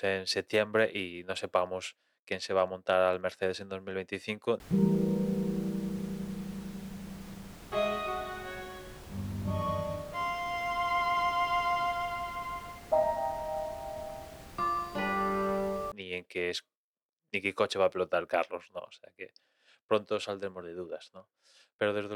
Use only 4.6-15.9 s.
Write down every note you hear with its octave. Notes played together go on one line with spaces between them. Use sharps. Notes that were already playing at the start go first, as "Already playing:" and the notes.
E3 F#3 G3 A3 A#4
G#3 F#4 G#4 D#5 E5 D#6
F#4 F#5
C#5
G1 D#2
F#2 D#3 E3 F#3 D4 D#5 C#6
F5 C6
D#5 E5 G5 A#5
F4 D6
G3 D4 A4 B4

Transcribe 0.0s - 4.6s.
en septiembre y no sepamos quién se va a montar al Mercedes en 2025